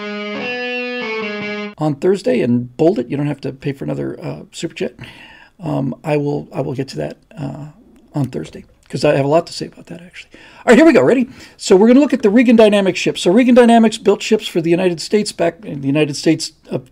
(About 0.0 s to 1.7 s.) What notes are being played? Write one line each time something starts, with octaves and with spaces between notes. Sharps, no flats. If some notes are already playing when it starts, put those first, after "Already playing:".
Already playing: G#3
C#4
B3
A3
G#3
G#3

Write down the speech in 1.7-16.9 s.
on Thursday and bold it, you don't have to pay for another uh, super chat. um, I will I will get to that uh, on Thursday because I have a lot to say about that actually. All right, here we go. Ready? So we're going to look at the Regan Dynamics ships. So Regan Dynamics built ships for the United States back in the United States of